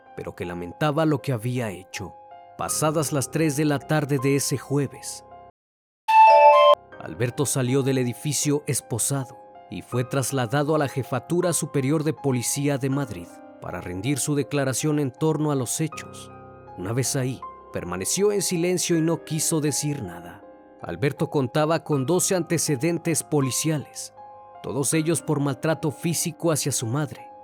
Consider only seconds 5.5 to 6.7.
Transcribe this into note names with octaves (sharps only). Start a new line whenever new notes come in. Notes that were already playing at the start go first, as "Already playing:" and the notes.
A5
D5 E5
C6